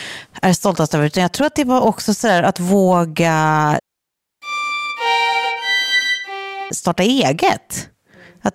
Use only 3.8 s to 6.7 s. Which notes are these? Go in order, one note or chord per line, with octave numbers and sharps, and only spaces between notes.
D6
A#4 G5
G6 B6
G4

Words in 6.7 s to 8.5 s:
starta eget. Att